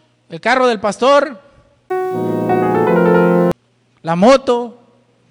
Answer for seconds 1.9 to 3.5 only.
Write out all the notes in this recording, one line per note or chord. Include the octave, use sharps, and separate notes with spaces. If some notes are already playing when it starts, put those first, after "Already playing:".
Already playing: F#4
A#2 F3 G#3 B3 D#4
F#4
G#4
A4
F3 A3 C4 B4
A#4
A4
A#4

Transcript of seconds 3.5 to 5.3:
la moto.